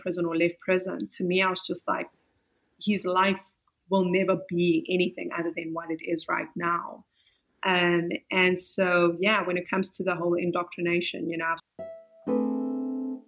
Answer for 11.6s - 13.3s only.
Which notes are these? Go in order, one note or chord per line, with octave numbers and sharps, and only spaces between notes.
E5
A3 C4 D4 G#4 A4 B4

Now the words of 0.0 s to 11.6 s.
prison or left prison, to me, I was just like, his life will never be anything other than what it is right now. Um, and so, yeah, when it comes to the whole indoctrination, you know, I've